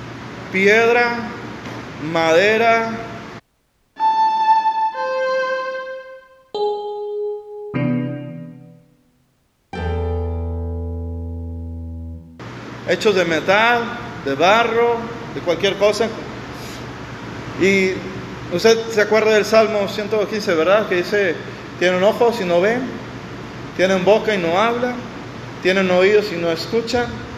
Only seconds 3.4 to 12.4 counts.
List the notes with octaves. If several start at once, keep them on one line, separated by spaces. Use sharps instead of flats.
A5
C5
G#4
C3 E3 B3 D4
E2 A4 G5